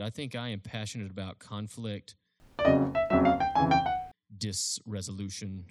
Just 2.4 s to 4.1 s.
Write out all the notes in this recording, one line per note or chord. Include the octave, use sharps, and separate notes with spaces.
D5
F#1 F2 C#3 F#3 D#5
E5
F#1 F2 C#3 F#3 E5
F5
G5
F2 C#3 E3 G#5
G5
F#5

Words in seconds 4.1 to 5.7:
disresolution.